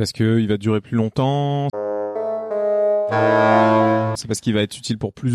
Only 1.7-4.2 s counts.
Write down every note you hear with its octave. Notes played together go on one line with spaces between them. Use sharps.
G#2
A3
G#3
A2 D#3
F4
A3